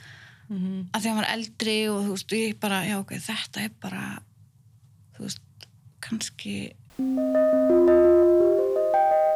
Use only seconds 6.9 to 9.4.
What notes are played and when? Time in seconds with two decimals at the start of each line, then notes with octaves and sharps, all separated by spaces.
6.99 C4
7.17 D#5
7.35 D#5
7.53 C4
7.70 F4
7.88 D#5
8.05 F4
8.23 D#5
8.40 G4
8.59 C5
8.76 D#5
8.94 G5
9.11 D#5